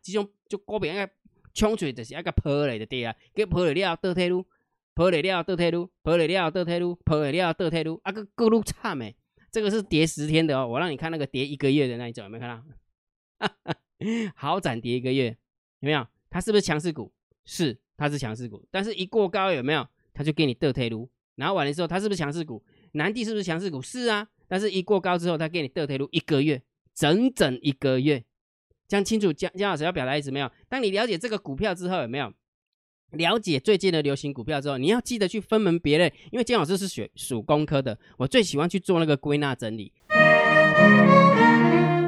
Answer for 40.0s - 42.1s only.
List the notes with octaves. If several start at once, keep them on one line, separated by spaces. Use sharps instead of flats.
D#3 G3 A#3 D#5
D#5
C#3 F3 G#3 D#5
C#5
D#3 A#3 A#4
F4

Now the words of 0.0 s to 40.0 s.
这种就股票应该冲出去就是一个破了的对啊，给破了了倒退路，破了了倒退路，破了了倒退路，破了了倒退路，啊个够路差没？这个是跌十天的哦，我让你看那个跌一个月的那一种，有没有看到？好涨跌一个月，有没有？它是不是强势股？是，它是强势股。但是一过高有没有？它就给你倒退路。然后完了之后，它是不是强势股？南地是不是强势股？是啊。但是一过高之后，它给你倒退路一个月，整整一个月。讲清楚，江江老师要表达意思没有？当你了解这个股票之后，有没有了解最近的流行股票之后，你要记得去分门别类，因为江老师是学属工科的，我最喜欢去做那个归纳整理。